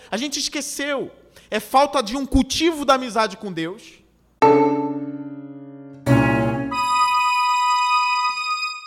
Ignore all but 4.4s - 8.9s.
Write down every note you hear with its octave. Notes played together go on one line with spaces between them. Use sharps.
C#3 D4 A4
C2 A#2 C#4
B5 D#6 D#7